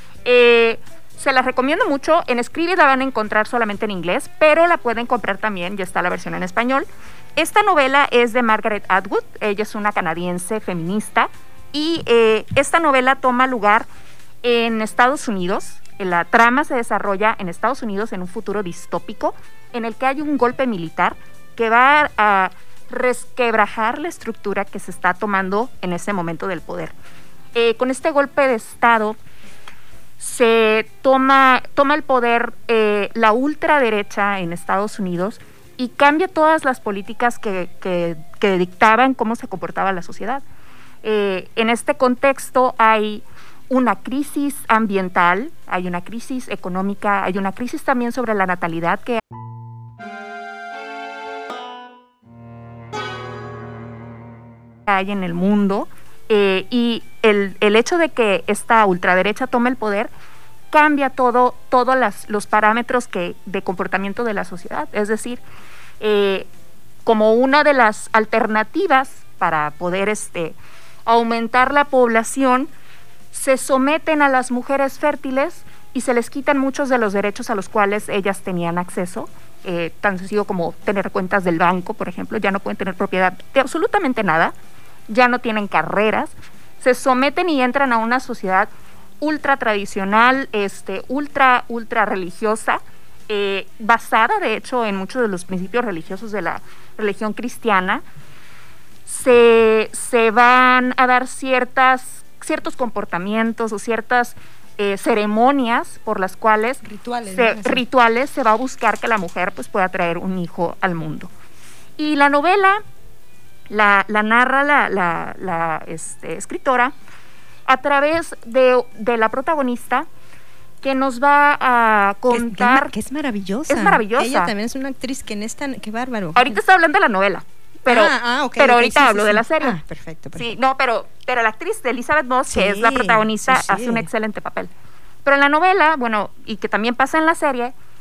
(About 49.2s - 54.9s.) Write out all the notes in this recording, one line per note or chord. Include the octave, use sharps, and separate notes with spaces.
A#2 A5 B5
G#3 A3 F5 G5
C#4 A4
B3
D#2 A#2
B3 F#4 G#4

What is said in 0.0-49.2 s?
Eh, se las recomiendo mucho. En Scribit la van a encontrar solamente en inglés, pero la pueden comprar también, ya está la versión en español. Esta novela es de Margaret Atwood, ella es una canadiense feminista y eh, esta novela toma lugar en Estados Unidos. La trama se desarrolla en Estados Unidos en un futuro distópico en el que hay un golpe militar que va a resquebrajar la estructura que se está tomando en ese momento del poder. Eh, con este golpe de Estado se toma, toma el poder eh, la ultraderecha en Estados Unidos y cambia todas las políticas que, que- que dictaban cómo se comportaba la sociedad. Eh, en este contexto hay una crisis ambiental, hay una crisis económica, hay una crisis también sobre la natalidad que